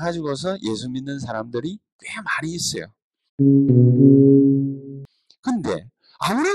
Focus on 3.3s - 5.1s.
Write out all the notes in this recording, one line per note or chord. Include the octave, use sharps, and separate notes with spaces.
C#3
B2
C#3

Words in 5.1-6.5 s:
근데 아무나